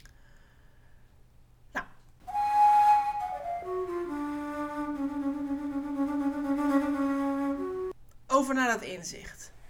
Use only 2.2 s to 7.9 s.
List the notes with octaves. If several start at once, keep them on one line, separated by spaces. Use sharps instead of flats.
F#5
G#5
F#5
D5
F5
F#4
F4
D4
C#4
D4
C#4
D4
C#4
D4
C#4
D4
C#4
D4
C#4
D4
C#4
D4
C#4
D4
C#4
F#4